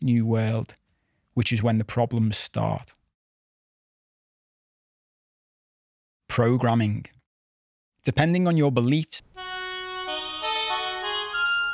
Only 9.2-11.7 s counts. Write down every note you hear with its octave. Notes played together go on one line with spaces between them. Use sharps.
F#4
D#4
A4 D#5
F#4
G#4 C6
F6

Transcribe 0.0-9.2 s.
new world, which is when the problems start. Programming. Depending on your beliefs